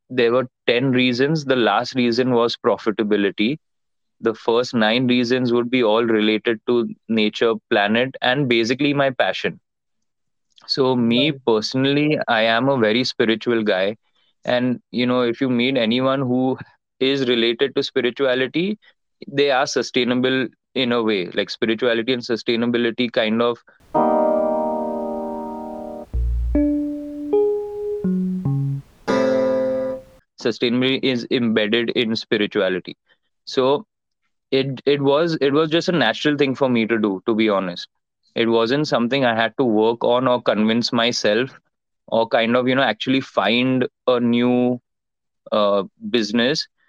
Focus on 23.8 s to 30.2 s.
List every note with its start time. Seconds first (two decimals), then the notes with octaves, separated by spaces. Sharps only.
23.94 G3 A#3 B3 D#4
26.14 A#1
26.55 D4
27.33 G#4
28.04 F#3
28.45 C#3
29.08 A2 C3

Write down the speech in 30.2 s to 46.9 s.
sustainability is embedded in spirituality. So it it was it was just a natural thing for me to do to be honest. It wasn't something i had to work on or convince myself or kind of you know actually find a new uh, business